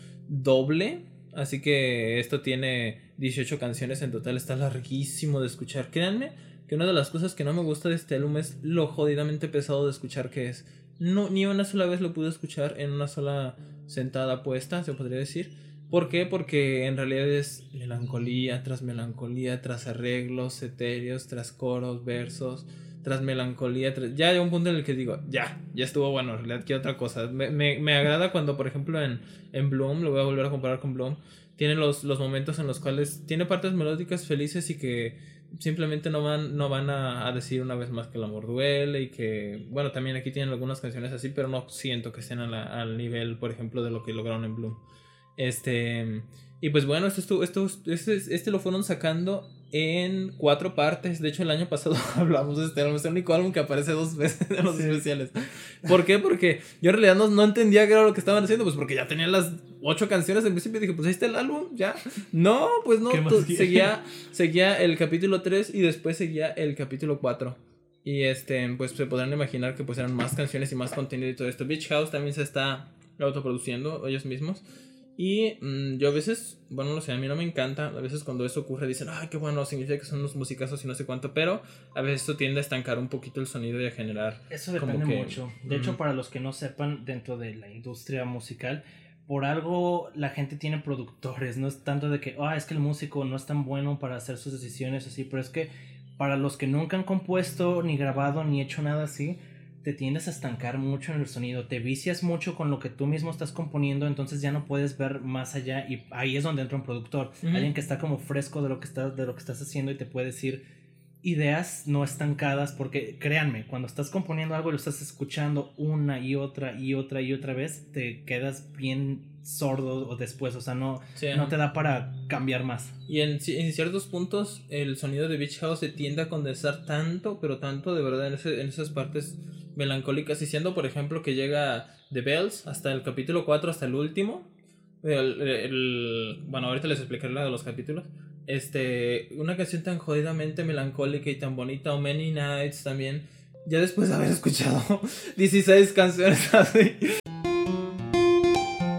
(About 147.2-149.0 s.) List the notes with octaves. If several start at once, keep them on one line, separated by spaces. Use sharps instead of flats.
E3
F4
F#3
A#2
F4
F4
G5
F3